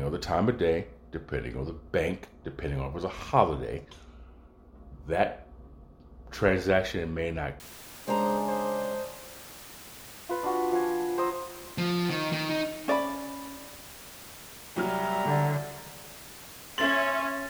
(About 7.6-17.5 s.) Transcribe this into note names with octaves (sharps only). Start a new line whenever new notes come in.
C#3 G#3 D4 G#4 C5 A#5
C5
F4 B4
D4 F#4
F3 G#5
C5 A#5 D#6 E6
F3
D#3
D#3
D#4
C#4 D5 D#5 B5
C2 F#3 G3 E5 A#5 F6
D3
C#4 E5 C6 A6 F#7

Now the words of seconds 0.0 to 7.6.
on the time of day, depending on the bank, depending on if it was a holiday, that transaction may not